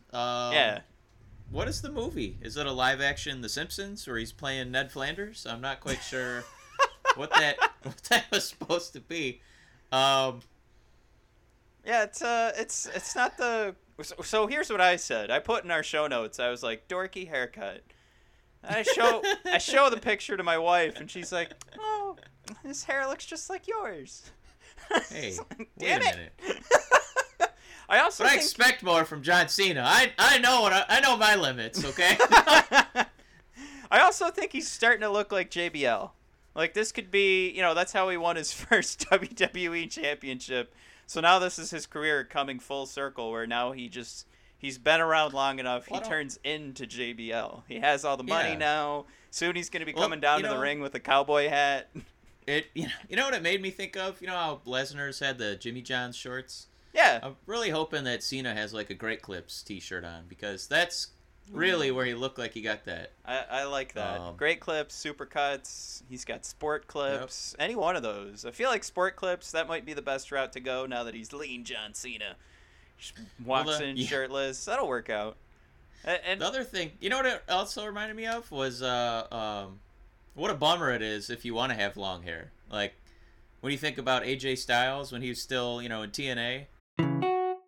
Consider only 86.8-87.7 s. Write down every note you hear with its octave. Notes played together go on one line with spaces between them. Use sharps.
C#3 E3
F#4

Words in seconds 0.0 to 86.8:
Um, yeah, What is the movie? Is it a live action The Simpsons, where he's playing Ned Flanders? I'm not quite sure what that what that was supposed to be. Um, yeah. It's uh, it's it's not the. So, so here's what I said. I put in our show notes. I was like, dorky haircut. And I show I show the picture to my wife, and she's like, "Oh, his hair looks just like yours." hey, It's like, wait Damn it! I also But I expect more from John Cena. I I know what I, I know my limits. Okay. I also think he's starting to look like JBL. Like this could be, you know, that's how he won his first WWE championship. So now this is his career coming full circle where now he just he's been around long enough. He Well, turns into JBL. He has all the money Yeah. now. Soon he's going to be Well, coming down to the ring with a cowboy hat. It you know, you know what it made me think of? You know how Lesnar's had the Jimmy John's shorts. Yeah. I'm really hoping that Cena has like a Great Clips T-shirt on because that's really where he looked like he got that. I, I like that. Um, Great clips, super cuts. He's got sport clips. Any one of those. I feel like sport clips, that might be the best route to go now that he's lean John Cena. Just walks Well, the- in yeah. shirtless. That'll work out. A- And, The other thing, you know what it also reminded me of was uh, um, what a bummer it is if you want to have long hair. Like when you think about AJ Styles when he was still, you know, in TNA.